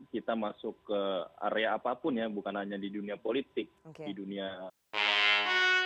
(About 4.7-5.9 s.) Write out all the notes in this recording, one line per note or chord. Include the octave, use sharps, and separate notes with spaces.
G#2
F#4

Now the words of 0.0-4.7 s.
kita masuk ke area apa pun ya, bukan hanya di dunia politik, di dunia